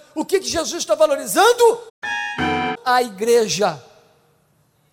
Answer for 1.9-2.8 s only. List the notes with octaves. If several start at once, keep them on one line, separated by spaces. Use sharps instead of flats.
G#5 A#5 A6
F2 D#3 B3 A4 G5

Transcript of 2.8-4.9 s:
A igreja.